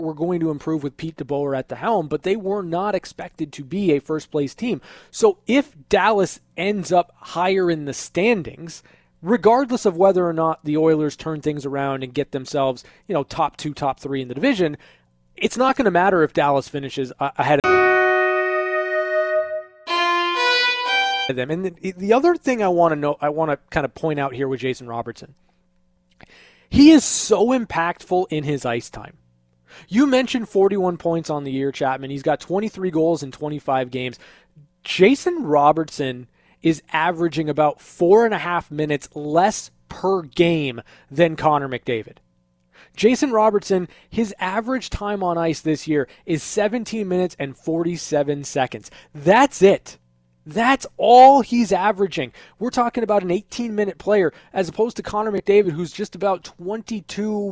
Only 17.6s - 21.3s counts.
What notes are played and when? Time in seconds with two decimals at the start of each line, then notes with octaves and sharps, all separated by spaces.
17.64 F#4 D#5
19.87 F4
20.36 B4
20.85 G5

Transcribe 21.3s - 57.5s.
of them. And the, the other thing I want to know, I want to kind of point out here with Jason Robertson, he is so impactful in his ice time. You mentioned 41 points on the year, Chapman. He's got 23 goals in 25 games. Jason Robertson is averaging about four and a half minutes less per game than Connor McDavid. Jason Robertson, his average time on ice this year is 17 minutes and 47 seconds. That's it. That's all he's averaging. We're talking about an 18 minute player as opposed to Connor McDavid, who's just about 22